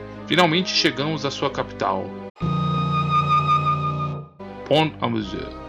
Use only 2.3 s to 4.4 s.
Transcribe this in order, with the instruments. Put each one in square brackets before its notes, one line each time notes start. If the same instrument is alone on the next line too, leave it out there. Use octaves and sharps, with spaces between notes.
[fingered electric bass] F2 D3 F3 [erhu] D#6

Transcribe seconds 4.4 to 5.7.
Pont à